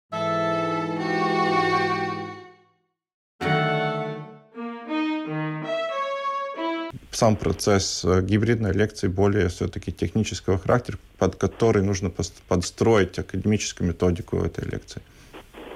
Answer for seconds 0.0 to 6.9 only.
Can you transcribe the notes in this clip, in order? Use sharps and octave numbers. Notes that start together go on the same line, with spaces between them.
G#2 E3 A4 E5
F#4 G4
D3 D#3 F#3 A3 F#4 A4 F#5
A#3
D#4
D#3
E5
C#5
E4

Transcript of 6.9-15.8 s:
сам процесс э, гибридной лекции более все-таки технического характера, под который нужно подстроить академическую методику этой лекции.